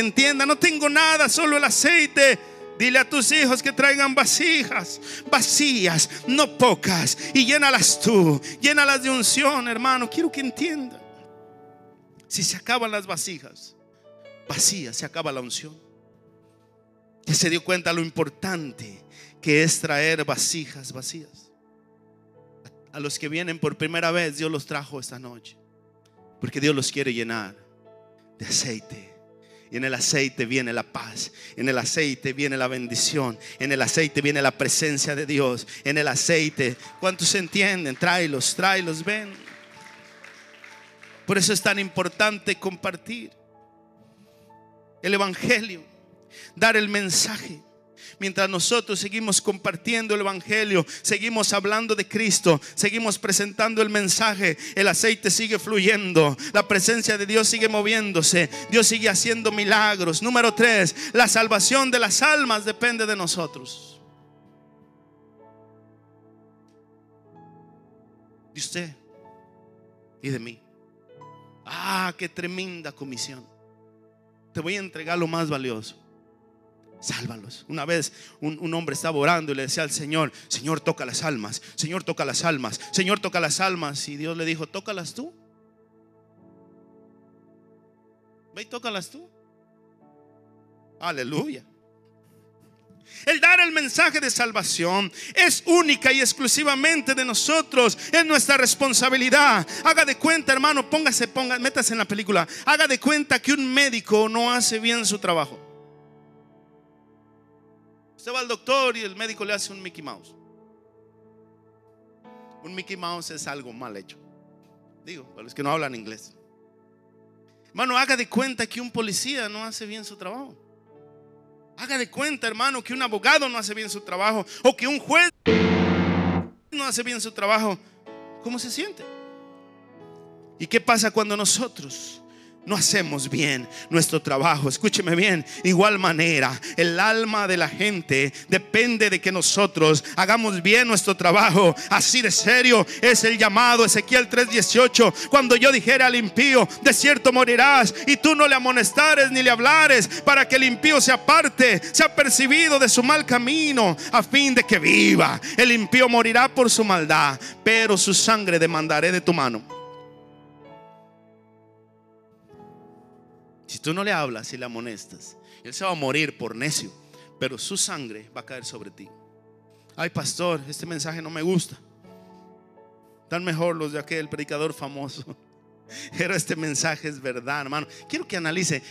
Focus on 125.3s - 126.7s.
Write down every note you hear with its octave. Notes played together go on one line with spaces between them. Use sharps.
F#2 F3 A#3 E4 A4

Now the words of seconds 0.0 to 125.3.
entiendan, no tengo nada, solo el aceite. Dile a tus hijos que traigan vasijas, vacías, no pocas, y llénalas tú, llénalas de unción, hermano. Quiero que entiendan. Si se acaban las vasijas vacías, se acaba la unción. Ya se dio cuenta lo importante que es traer vasijas vacías. A los que vienen por primera vez, Dios los trajo esta noche. Porque Dios los quiere llenar de aceite. Y en el aceite viene la paz. En el aceite viene la bendición. En el aceite viene la presencia de Dios. En el aceite. ¿Cuántos entienden? Tráelos, tráelos, ven. Por eso es tan importante compartir el Evangelio, dar el mensaje. Mientras nosotros seguimos compartiendo el Evangelio, seguimos hablando de Cristo, seguimos presentando el mensaje, el aceite sigue fluyendo, la presencia de Dios sigue moviéndose, Dios sigue haciendo milagros. Número tres, la salvación de las almas depende de nosotros. De usted y de mí. Ah, qué tremenda comisión. Te voy a entregar lo más valioso. Sálvalos. Una vez un, hombre estaba orando y le decía al Señor, Señor, toca las almas, Señor, toca las almas, Señor, toca las almas. Y Dios le dijo, tócalas tú. Ve y tócalas tú. Aleluya. El dar el mensaje de salvación es única y exclusivamente de nosotros. Es nuestra responsabilidad. Haga de cuenta, hermano, póngase, póngase, métase en la película. Haga de cuenta que un médico no hace bien su trabajo. Usted va al doctor y el médico le hace un Mickey Mouse. Un Mickey Mouse es algo mal hecho. Digo, para los que no hablan inglés. Hermano, haga de cuenta que un policía no hace bien su trabajo. Haga de cuenta, hermano, que un abogado no hace bien su trabajo o que un juez